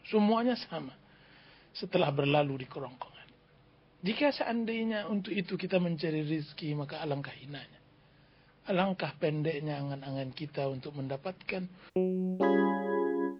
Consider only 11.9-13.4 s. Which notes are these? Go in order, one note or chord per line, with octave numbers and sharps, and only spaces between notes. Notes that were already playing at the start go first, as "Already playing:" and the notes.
F#3
G3 C#4 F4 G#4 B5 G#6